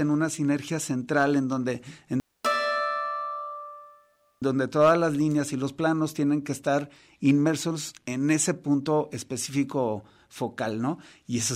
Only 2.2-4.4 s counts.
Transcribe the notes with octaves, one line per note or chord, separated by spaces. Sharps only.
D5 E5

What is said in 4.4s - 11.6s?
donde todas las líneas y los planos tienen que estar inmersos en ese punto específico focal, ¿no? Y eso